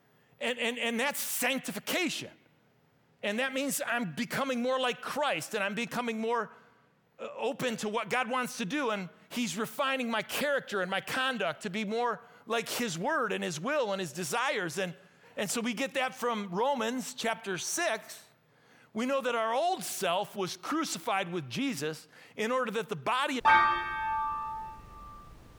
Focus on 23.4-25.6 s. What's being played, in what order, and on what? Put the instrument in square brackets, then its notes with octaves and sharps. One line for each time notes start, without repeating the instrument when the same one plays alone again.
[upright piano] A5 D6 D#6 G6 A#6 C#7